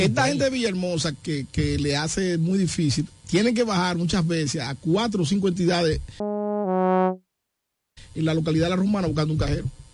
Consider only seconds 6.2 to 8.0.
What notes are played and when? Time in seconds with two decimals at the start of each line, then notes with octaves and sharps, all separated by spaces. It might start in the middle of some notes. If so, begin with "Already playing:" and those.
Already playing: G#3
6.65 F#3